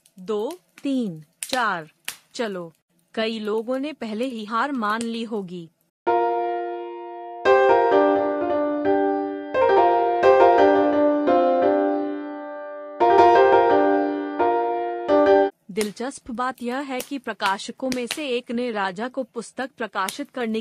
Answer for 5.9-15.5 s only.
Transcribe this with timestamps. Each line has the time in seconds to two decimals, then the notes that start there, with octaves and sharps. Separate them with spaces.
6.07 F4 A#4
7.45 G4 C5
7.69 F4 A#4
7.91 D4 G4
8.16 D4
8.41 F4
8.50 D4
8.85 D4 G4
9.54 C5
9.61 A#4
9.69 G4
9.76 F4 A#4
10.23 G4 C5
10.40 F4 A#4
10.58 D4 G4
10.75 D4
10.93 D4
11.27 C4 F4
11.62 D4 G4
13.00 F4 A#4
13.10 G4
13.18 F4 A#4
13.35 G4 C5
13.52 F4 A#4
13.70 D4 G4
14.39 F4 A#4
15.08 D4 G4
15.26 D4 G4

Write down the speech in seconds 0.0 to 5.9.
दो, तीन, चार। चलो, कई लोगों ने पहले ही हार मान ली होगी।